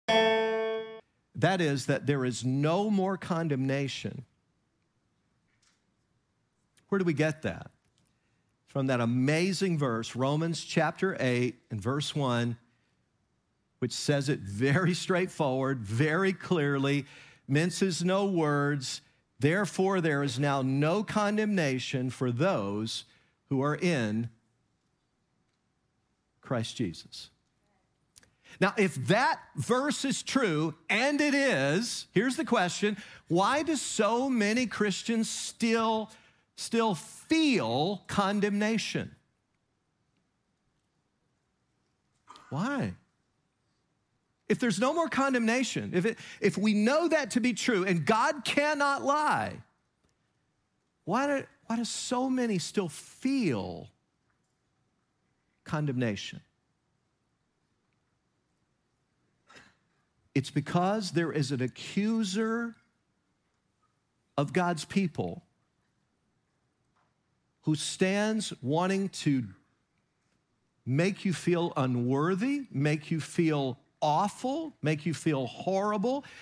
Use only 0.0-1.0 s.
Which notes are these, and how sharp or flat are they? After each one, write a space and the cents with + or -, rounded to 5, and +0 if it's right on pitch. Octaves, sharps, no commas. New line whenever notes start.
A3 +15